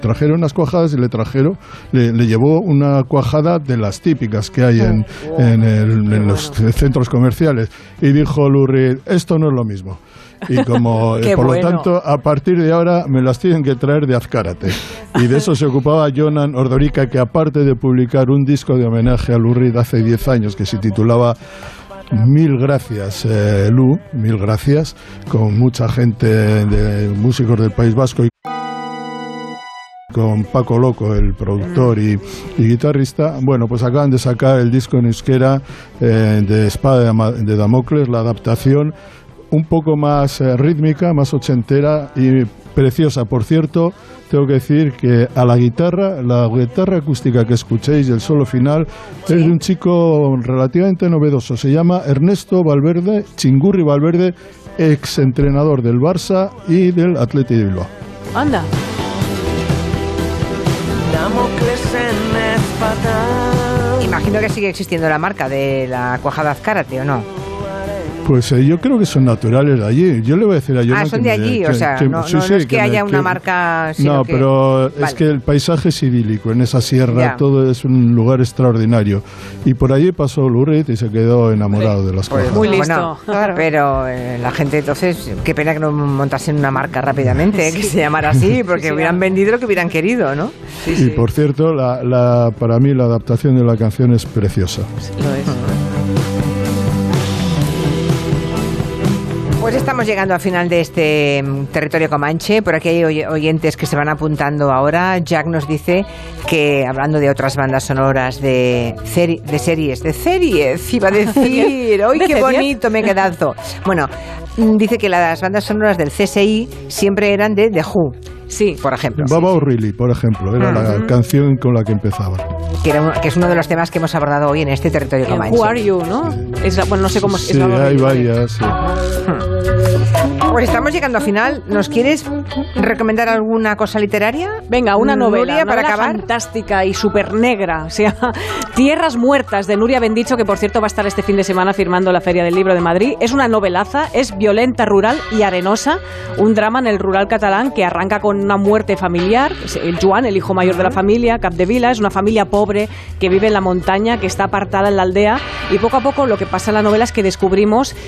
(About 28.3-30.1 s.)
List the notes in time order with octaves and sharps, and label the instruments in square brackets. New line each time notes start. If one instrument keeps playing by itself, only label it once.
[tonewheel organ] D#3 A#3 B3 [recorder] F#5 [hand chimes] G5 D#6 [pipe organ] B5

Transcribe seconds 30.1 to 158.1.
con Paco Loco, el productor y, y guitarrista. Bueno, pues acaban de sacar el disco en euskera eh, de Espada de Damocles, la adaptación un poco más eh, rítmica, más ochentera y preciosa. Por cierto, tengo que decir que a la guitarra, la guitarra acústica que escuchéis, el solo final, es de un chico relativamente novedoso. Se llama Ernesto Valverde, Chingurri Valverde, ex entrenador del Barça y del Atleti de Bilbao. Anda. Imagino que sigue existiendo la marca de la cuajada Azcárate, ¿o no? Pues eh, yo creo que son naturales de allí. Yo le voy a decir a Jonan ah, son que de me- allí, o sea, que- no, sí, no- sí, no es que, haya una marca... sino No, que- pero es que el paisaje es idílico en esa sierra, Ya. todo es un lugar extraordinario. Y por allí pasó Lurid y se quedó enamorado de las Pues, cosas. Muy listo. bueno, pero eh, la gente entonces, qué pena que no montasen una marca rápidamente, eh, que se llamara así, porque Sí, hubieran vendido lo que hubieran querido, ¿no? y por cierto, la, la- para mí la adaptación de la canción es preciosa. Lo es. Pues estamos llegando al final de este mm, territorio comanche. Por aquí hay oy- oyentes que se van apuntando ahora. Jack nos dice que, hablando de otras bandas sonoras de, seri- de series, de series, iba a decir. ¡Ay, ¿De qué bonito me he quedado! Bueno, mm, dice que las bandas sonoras del CSI siempre eran de The Who. Sí. Por ejemplo. Baba O'Reilly, por ejemplo, era la canción con la que empezaba. Que, era que es uno de los temas que hemos abordado hoy en este territorio El comanche. Who Are You, ¿no? Es la- bueno, no sé cómo es. Sí, es hay varias. sí. Pues estamos llegando al final. ¿Nos quieres recomendar alguna cosa literaria? Venga, una novela, Nuria, para novela acabar. fantástica y súper negra. Se llama Tierras Muertas, de Nuria Bendicho, que por cierto va a estar este fin de semana firmando la Feria del Libro de Madrid. Es una novelaza, es violenta, rural y arenosa. Un drama en el rural catalán que arranca con una muerte familiar. El Joan, el hijo mayor de la familia, Capdevila, es una familia pobre que vive en la montaña, que está apartada en la aldea. Y poco a poco lo que pasa en la novela es que descubrimos